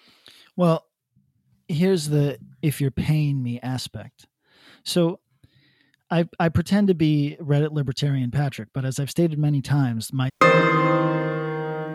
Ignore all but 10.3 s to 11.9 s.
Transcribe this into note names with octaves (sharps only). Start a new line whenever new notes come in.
D#3 E3 C4 C5 D#6 A6